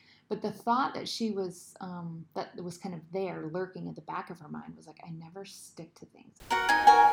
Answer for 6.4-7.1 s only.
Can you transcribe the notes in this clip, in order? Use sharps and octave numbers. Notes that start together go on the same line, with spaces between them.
F#4 A#4 F#5
D#4 G#5
F#4 A#4 G#5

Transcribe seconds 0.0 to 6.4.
But the thought that she was, um, that was kind of there lurking at the back of her mind was like, I never stick to things.